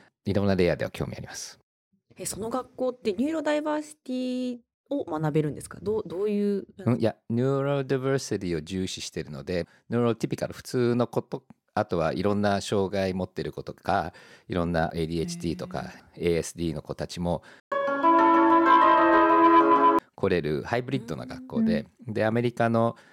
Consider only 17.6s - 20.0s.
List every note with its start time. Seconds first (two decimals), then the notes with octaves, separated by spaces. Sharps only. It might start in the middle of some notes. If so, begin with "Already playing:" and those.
17.72 C#5
17.87 C#4
18.03 E4
18.18 A4
18.34 C#4
18.50 E4
18.66 C5
18.82 D#5
18.98 E4
19.13 G#4
19.29 E4
19.45 E4
19.60 C#4
19.76 C#4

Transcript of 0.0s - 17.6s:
いろんなレイヤーでは興味あります。え、その学校ってニューロダイバーシティを学べるんですか？どう、どういう、うん、いや、ニューロダイバーシティを重視しているので、ニューロティピカル、普通のことあとはいろんな障害持ってる子とか、いろんな ADHD とか ASD の子たちも